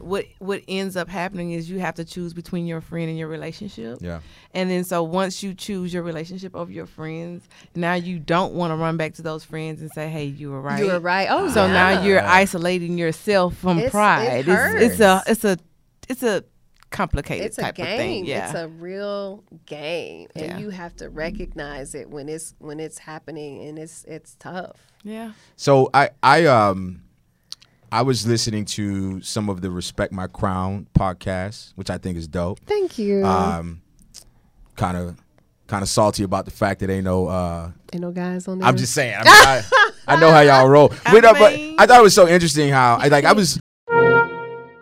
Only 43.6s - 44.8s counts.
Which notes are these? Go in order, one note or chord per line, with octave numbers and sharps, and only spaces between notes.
E2 C3 F3 A#4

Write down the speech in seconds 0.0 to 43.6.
what what ends up happening is you have to choose between your friend and your relationship. Yeah. And then so once you choose your relationship over your friends, now you don't want to run back to those friends and say, "Hey, you were right." you were right. Oh, So yeah. now you're isolating yourself from It's- it pride. It's, it's a it's a it's a complicated it's a game. of thing. Yeah. It's a real game, and Yeah. you have to recognize it when it's when it's happening, and it's it's tough. yeah. So I I um I was listening to some of the Respect My Crown podcast, which I think is dope. Thank you. Um, kind of kind of salty about the fact that ain't no. Uh, Ain't no guys on there. I'm just saying. I, mean, I, I know how y'all roll. I But, uh, but I thought it was so interesting how I like I was